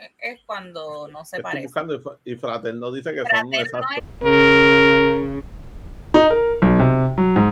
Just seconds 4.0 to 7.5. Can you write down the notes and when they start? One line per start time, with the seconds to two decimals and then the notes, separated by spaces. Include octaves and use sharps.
4.23 C#3 A#4
6.14 D#4
6.30 A#4
6.62 B1
6.79 C3
7.18 F#3
7.36 G#2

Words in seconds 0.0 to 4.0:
es cuando no se Estoy parecen. buscando y, fra- y fraterno dice que son exactos.